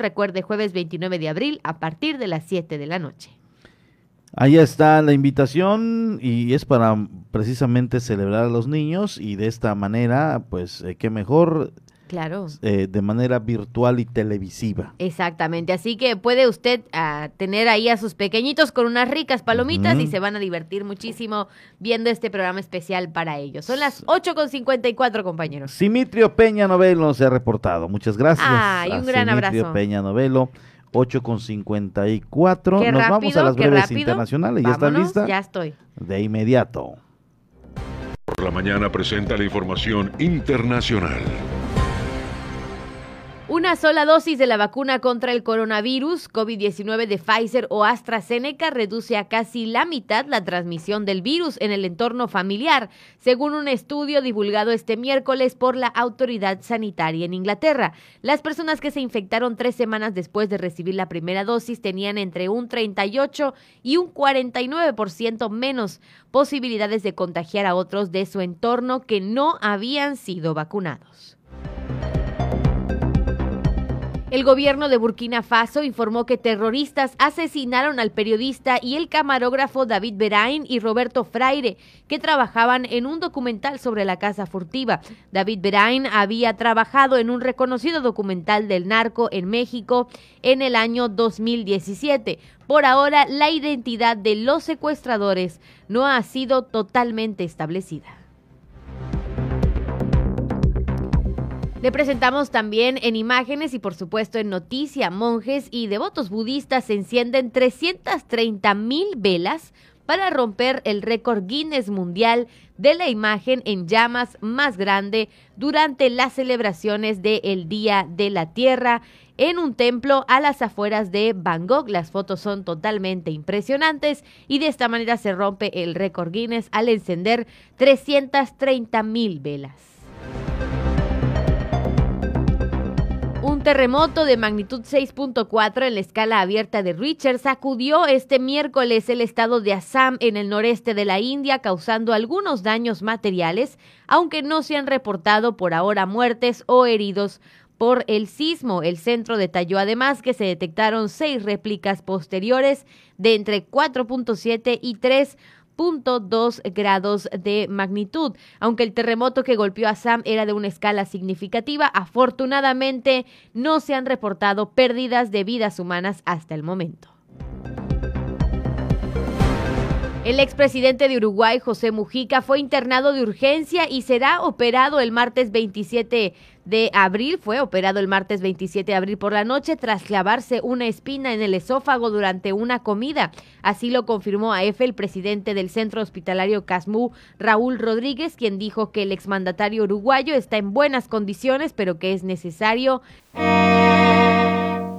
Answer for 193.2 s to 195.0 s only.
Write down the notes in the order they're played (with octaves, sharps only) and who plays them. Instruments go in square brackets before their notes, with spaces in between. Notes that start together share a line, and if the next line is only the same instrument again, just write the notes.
[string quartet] F#2 A#3 D#4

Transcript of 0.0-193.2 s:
Recuerde, jueves 29 de abril a partir de las 7 de la noche. Ahí está la invitación y es para precisamente celebrar a los niños y de esta manera, pues, eh, qué mejor, Claro. eh, de manera virtual y televisiva. Exactamente, así que puede usted ah, tener ahí a sus pequeñitos con unas ricas palomitas y se van a divertir muchísimo viendo este programa especial para ellos. Son las 8.54, compañeros. Simitrio Peña Novelo se ha reportado. Muchas gracias. Ay, un a gran Simitrio abrazo. Peña Novelo, 8 con 54. Qué Nos vamos a las breves rápido. internacionales. ¿Ya está lista? Ya estoy. De inmediato. Por la mañana presenta la información internacional. Una sola dosis de la vacuna contra el coronavirus COVID-19 de Pfizer o AstraZeneca reduce a casi la mitad la transmisión del virus en el entorno familiar, según un estudio divulgado este miércoles por la autoridad sanitaria en Inglaterra. Las personas que se infectaron tres semanas después de recibir la primera dosis tenían entre un 38 y un 49% menos posibilidades de contagiar a otros de su entorno que no habían sido vacunados. El gobierno de Burkina Faso informó que terroristas asesinaron al periodista y el camarógrafo David Berain y Roberto Fraire, que trabajaban en un documental sobre la casa furtiva. David Berain había trabajado en un reconocido documental del narco en México en el año 2017. Por ahora, la identidad de los secuestradores no ha sido totalmente establecida. Le presentamos también en imágenes y por supuesto en noticia, monjes y devotos budistas encienden 330 mil velas para romper el récord Guinness mundial de la imagen en llamas más grande durante las celebraciones del Día de la Tierra en un templo a las afueras de Bangkok. Las fotos son totalmente impresionantes y de esta manera se rompe el récord Guinness al encender 330 mil velas. Terremoto de magnitud 6.4 en la escala abierta de Richter sacudió este miércoles el estado de Assam en el noreste de la India, causando algunos daños materiales, aunque no se han reportado por ahora muertes o heridos por el sismo. El centro detalló además que se detectaron seis réplicas posteriores de entre 4.7 y 3 dos grados de magnitud. Aunque el terremoto que golpeó a Sam era de una escala significativa, afortunadamente no se han reportado pérdidas de vidas humanas hasta el momento. El expresidente de Uruguay, José Mujica, fue internado de urgencia y será operado el martes 27 de abril. Fue operado el martes 27 de abril por la noche tras clavarse una espina en el esófago durante una comida. Así lo confirmó a EFE el presidente del centro hospitalario Casmú, Raúl Rodríguez, quien dijo que el exmandatario uruguayo está en buenas condiciones, pero que es necesario